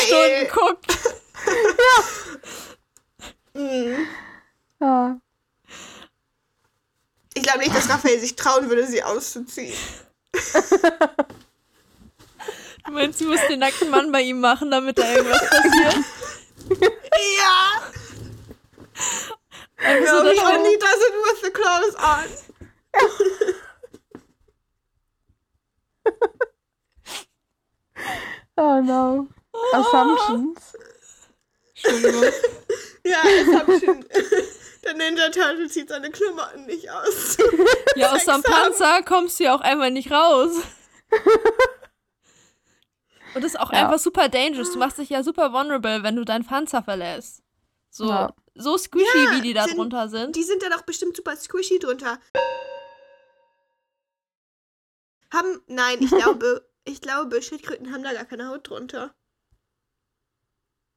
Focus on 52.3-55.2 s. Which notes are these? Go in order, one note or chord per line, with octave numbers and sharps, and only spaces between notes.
C5 C#5 A#5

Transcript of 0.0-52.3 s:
Stunden guckt. Mm. ja. Ich glaube nicht, dass Raphael sich trauen würde, sie auszuziehen. Du meinst, sie muss den nackten Mann bei ihm machen, damit da irgendwas passiert? Ja! Einfach No, er- only does it with the clothes on. Oh no. Assumptions. Entschuldigung. Ja, Assumption. Der Ninja Turtle zieht seine Klamotten nicht aus. Ja, aus haben. Panzer kommst du ja auch einfach nicht raus. Und das ist auch Ja. einfach super dangerous. Du machst dich ja super vulnerable, wenn du deinen Panzer verlässt. So, Ja. so squishy, Ja, wie die da sind- drunter sind. Die sind da doch bestimmt super squishy drunter.